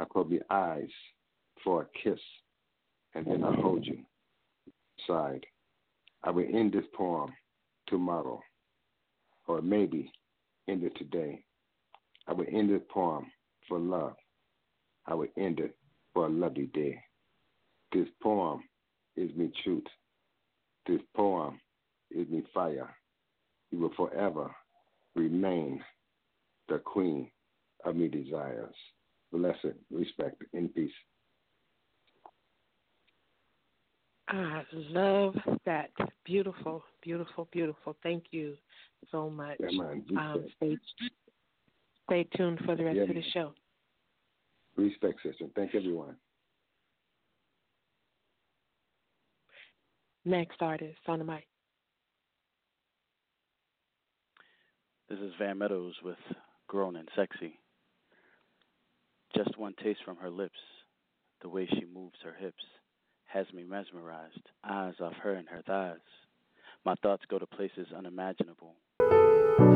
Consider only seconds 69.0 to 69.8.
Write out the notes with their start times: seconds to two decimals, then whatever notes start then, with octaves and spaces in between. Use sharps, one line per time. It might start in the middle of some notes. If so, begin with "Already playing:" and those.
Already playing: G#4 A4 B4
69.11 A4
69.58 B2 F#3 B3 D4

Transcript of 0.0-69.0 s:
call me eyes for a kiss, and then I hold you side. I will end this poem tomorrow, or maybe end it today. I will end this poem for love. I will end it for a lovely day. This poem is me truth. This poem is me fire. You will forever remain the queen of me desires. Blessed, respect, in peace. I love that. Beautiful, beautiful, beautiful. Thank you so much. Yeah, man. Um, stay, stay tuned for the rest yeah, of the show. Respect, sister. Thank everyone. Next artist on the mic. This is Van Meadows with Grown and Sexy. Just one taste from her lips, the way she moves her hips has me mesmerized, eyes off her and her thighs. My thoughts go to places unimaginable.